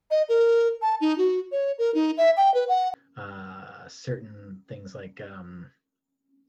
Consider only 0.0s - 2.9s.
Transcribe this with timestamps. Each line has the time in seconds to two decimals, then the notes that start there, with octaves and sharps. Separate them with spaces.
0.11 D#5
0.29 A#4
0.82 A5
1.01 D#4
1.18 F#4
1.52 C#5
1.78 A#4
1.94 D#4
2.17 E5
2.37 G5
2.54 B4
2.68 F#5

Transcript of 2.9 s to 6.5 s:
uh, certain things like um,